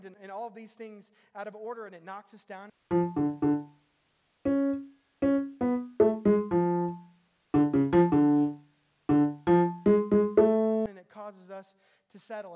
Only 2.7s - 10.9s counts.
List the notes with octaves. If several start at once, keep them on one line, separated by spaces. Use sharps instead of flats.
F3
D3
D3
C#4
C#4
B3
A3
G#3
F3
D3
C#3
F3
D3
D3
F3
G#3
G#3
A3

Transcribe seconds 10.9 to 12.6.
and it causes us to settle.